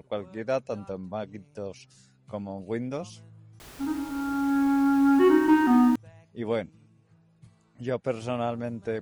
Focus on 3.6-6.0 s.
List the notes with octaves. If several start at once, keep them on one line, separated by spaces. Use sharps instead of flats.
C#4
D#4
C#4
F#4
D#4
D#4
B3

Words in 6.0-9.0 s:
Y bueno, yo personalmente,